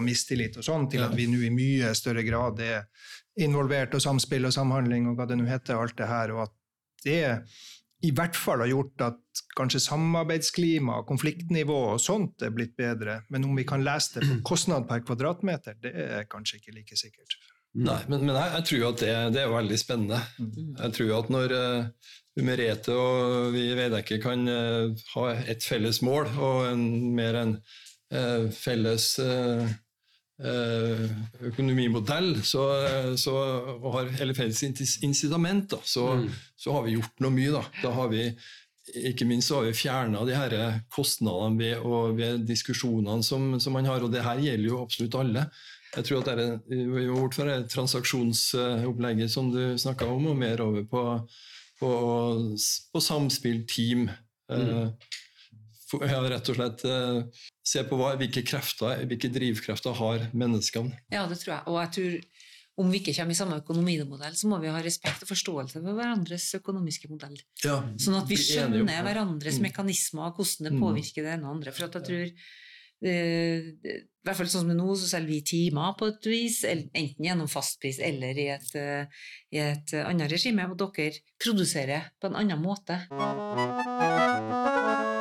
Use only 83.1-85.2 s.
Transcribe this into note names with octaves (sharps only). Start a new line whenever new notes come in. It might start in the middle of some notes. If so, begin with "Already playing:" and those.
Already playing: C#3
G#3 C#6
G#3
B2
B5
B3
A5
B3
E3 G#5
F#5
B3 E5
F#5
A2
B3
C#4 C#5
B4
A3
C#5
A3